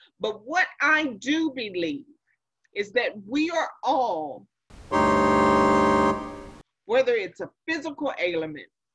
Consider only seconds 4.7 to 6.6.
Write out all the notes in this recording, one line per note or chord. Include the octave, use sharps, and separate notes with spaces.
D2 G2 D#4 G4 C#5 C6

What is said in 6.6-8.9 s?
whether it's a physical ailment,